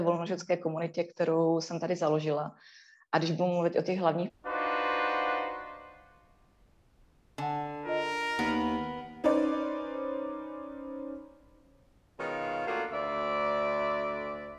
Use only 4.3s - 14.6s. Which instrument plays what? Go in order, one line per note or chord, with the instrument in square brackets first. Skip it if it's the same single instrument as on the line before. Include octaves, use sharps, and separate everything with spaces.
[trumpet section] D4 D#4 F4 F#4 B4 C5
[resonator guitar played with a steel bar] D3 [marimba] F#5 G#5
[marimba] F4 D#5 [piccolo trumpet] A#4
[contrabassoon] D#2 [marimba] D#3 [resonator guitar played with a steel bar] B3
[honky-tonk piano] C#4 D#4 B4 C5 D5
[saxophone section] B2 D#3 G#3 F4 C#5 F5
A3 A#3 D4 F4 F#4
D2 D5 E5